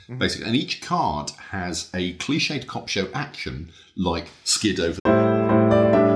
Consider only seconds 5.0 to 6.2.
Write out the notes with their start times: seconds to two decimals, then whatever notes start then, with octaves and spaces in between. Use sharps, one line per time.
5.05 A2 G3 E4 C5
5.49 A2 G3 E4 C5
5.71 D5
5.83 D5
5.93 A2 G3 D4 E5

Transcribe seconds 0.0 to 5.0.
mm-hmm. basically, and each card has a cliched cop show action like skid over